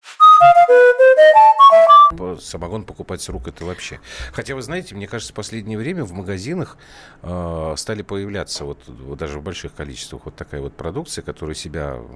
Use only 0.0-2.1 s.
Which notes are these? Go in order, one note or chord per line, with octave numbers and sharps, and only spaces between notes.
D#6
F5
F5
B4
C5
D#5
A5
C#6
E5
D6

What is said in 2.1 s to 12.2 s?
по- по- самогон покупать с рук это вообще. Хотя, вы знаете, мне кажется, в последнее время в магазинах э, стали появляться вот, вот даже в больших количествах вот такая вот продукция, которая себя